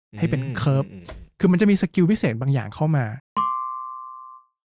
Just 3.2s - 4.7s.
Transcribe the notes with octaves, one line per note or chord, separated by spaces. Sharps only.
C6 D6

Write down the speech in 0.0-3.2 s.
ให้เป็น curve อืม คือมันจะมี skill พิเศษบางอย่างเข้ามา